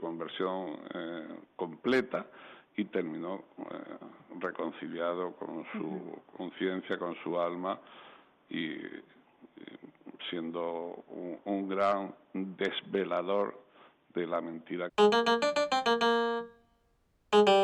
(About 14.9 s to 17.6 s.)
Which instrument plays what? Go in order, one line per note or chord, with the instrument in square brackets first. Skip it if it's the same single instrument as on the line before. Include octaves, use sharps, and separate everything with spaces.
[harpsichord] G#3
A#3
A#3
D4
D4
C4
A#3
A#3
G#3
G3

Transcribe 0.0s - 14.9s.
conversión completa y terminó eh, reconciliado con su conciencia, con su alma y, siendo un, gran desvelador de la mentira